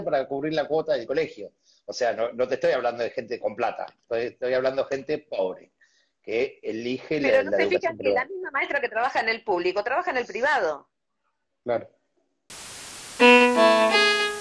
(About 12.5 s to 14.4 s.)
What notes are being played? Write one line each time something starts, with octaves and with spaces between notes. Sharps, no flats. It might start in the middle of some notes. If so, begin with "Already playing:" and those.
B3
A3 E4
G#4